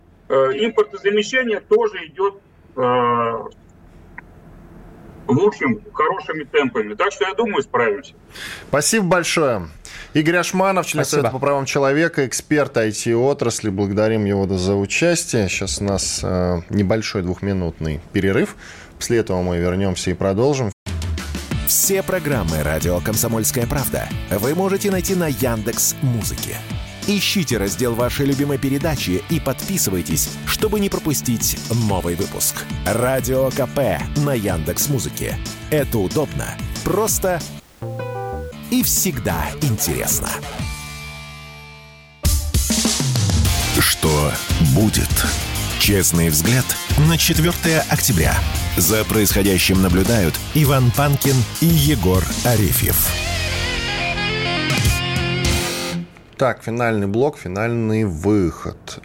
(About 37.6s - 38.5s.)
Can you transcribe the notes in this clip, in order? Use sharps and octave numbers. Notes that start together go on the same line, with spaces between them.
A#2 C4
B4
G4
D#2